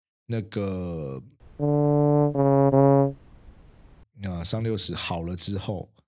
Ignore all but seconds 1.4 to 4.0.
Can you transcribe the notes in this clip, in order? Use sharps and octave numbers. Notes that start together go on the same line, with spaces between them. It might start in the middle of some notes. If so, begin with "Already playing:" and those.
D3
C#3
C#3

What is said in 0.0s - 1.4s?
那个